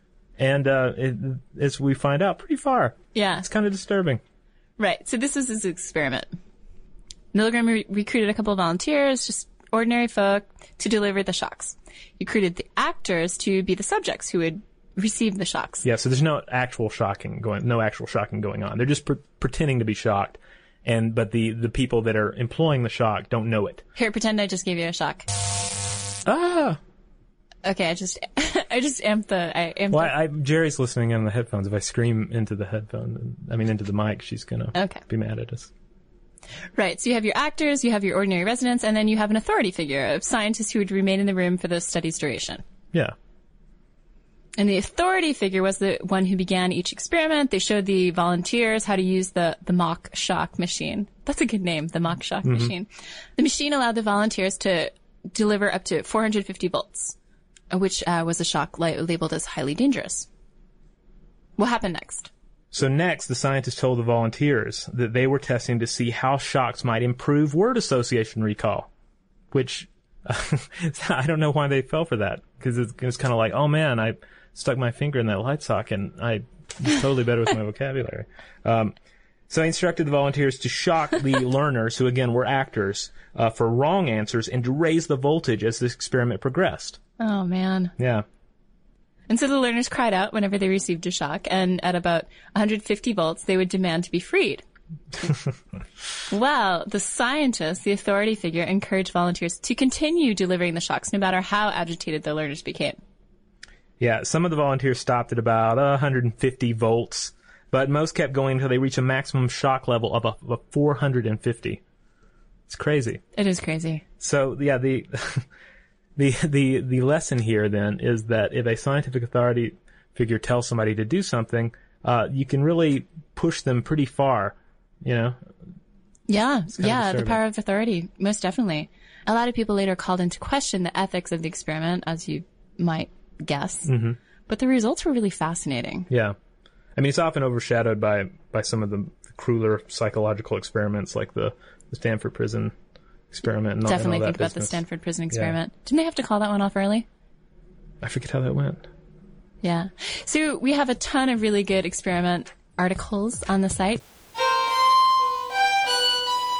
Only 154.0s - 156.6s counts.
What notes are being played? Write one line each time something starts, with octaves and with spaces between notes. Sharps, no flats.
A#4 C5
C6
B4
G5
B4 F#6
B5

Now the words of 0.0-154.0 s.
And uh, it, as we find out, pretty far. yeah. It's kind of disturbing. Right. So this was his experiment. Milgram re- recruited a couple of volunteers, just ordinary folk, to deliver the shocks. He recruited the actors to be the subjects who would receive the shocks. Yeah, so there's no actual shocking going, no actual shocking going on. They're just pre- pretending to be shocked, and but the the people that are employing the shock don't know it. Here, pretend I just gave you a shock. Ah, Okay, I just, I just amped the, I amped well, the, I, I, Jerry's listening in the headphones. If I scream into the headphone, I mean into the mic, she's gonna Okay. be mad at us. right. So you have your actors, you have your ordinary residents, and then you have an authority figure of scientists who would remain in the room for the study's duration. Yeah, And the authority figure was the one who began each experiment. They showed the volunteers how to use the, the mock shock machine. That's a good name, the mock shock machine. The machine allowed the volunteers to deliver up to 450 volts, uh, which uh, was a shock li- labeled as highly dangerous. What happened next? So next, the scientists told the volunteers that they were testing to see how shocks might improve word association recall, which I don't know why they fell for that because it's, it's kind of like, oh man, I stuck my finger in that light socket and I am totally better with my vocabulary. Um, so I instructed the volunteers to shock the learners, who again were actors, uh, for wrong answers and to raise the voltage as this experiment progressed. Oh man. Yeah. And so the learners cried out whenever they received a shock, and at about 150 volts, they would demand to be freed. well, the scientists, the authority figure, encouraged volunteers to continue delivering the shocks no matter how agitated the learners became. Yeah, some of the volunteers stopped at about uh, 150 volts, but most kept going until they reached a maximum shock level of, a, of a 450. It's crazy. It is crazy. So yeah, the the the the lesson here then is that if a scientific authority figure tells somebody to do something, uh, you can really push them pretty far. You know, Yeah, yeah, the power of authority, most definitely. A lot of people later called into question the ethics of the experiment, as you might guess. Mm-hmm. But the results were really fascinating. yeah. I mean, it's often overshadowed by by some of the crueler psychological experiments like the, the Stanford prison experiment. And all- and Definitely all think about the. Stanford prison experiment. Didn't they have to call that one off early? I forget how that went. Yeah. So we have a ton of really good experiment articles on the site.